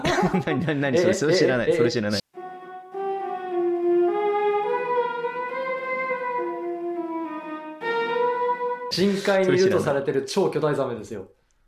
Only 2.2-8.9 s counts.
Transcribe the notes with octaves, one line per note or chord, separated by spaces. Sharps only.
F#4
G4
F#4
F4
F4
G#4
B4
A#4
B4
C5
C5
B4
F4
E4
D#4
A#4
B4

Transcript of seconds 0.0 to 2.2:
何、何、何、それ、それ知らない、ええそれ知らない。